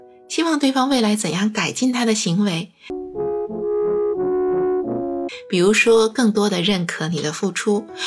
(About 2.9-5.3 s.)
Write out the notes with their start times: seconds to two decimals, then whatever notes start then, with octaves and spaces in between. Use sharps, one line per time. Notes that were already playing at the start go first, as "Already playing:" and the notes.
Already playing: D4 F#4
3.14 D2 C#3 F#3 F4 G#4
3.47 G#2 F3 A3 F4 G#4
3.81 F2 F3 G#3
4.15 D2 C#3 F#3 D4 F#4
4.49 F2 D3 F3
4.82 B2 A3 C#4 F4